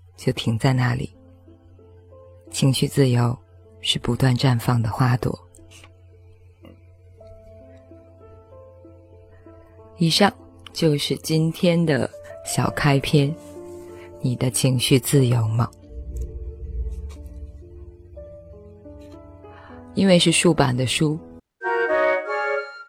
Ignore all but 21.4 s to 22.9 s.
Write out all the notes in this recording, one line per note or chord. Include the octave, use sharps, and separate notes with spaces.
F4 F#4 A#4 G6
D#4 F#4 C#5 D#5
G#4 C#5 D5 F6
F6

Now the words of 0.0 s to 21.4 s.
就停在那里。情绪自由是不断绽放的花朵。以上就是今天的小开篇，你的情绪自由吗？因为是竖版的书，